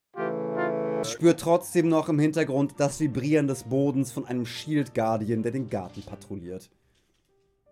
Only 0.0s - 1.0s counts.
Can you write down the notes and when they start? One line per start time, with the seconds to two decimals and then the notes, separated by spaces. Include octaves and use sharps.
0.15 C#3 E3 A3 F4 G4
0.54 D#4 F4